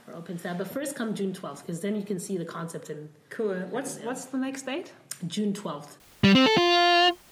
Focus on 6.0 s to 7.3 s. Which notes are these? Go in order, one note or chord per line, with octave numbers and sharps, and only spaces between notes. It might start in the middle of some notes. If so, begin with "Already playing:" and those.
G3
C4
A4
F4